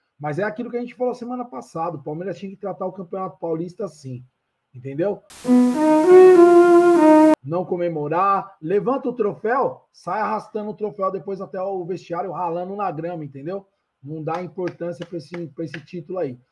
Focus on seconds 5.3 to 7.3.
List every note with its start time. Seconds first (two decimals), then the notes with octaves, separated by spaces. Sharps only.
5.46 B3
5.77 D#4
6.08 F#4
6.39 F4
6.99 D#4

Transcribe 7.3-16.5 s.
Não comemorar, levanta o troféu, sai arrastando o troféu depois até o vestiário, ralando na grama, entendeu? Não dá importância para esse, esse título aí.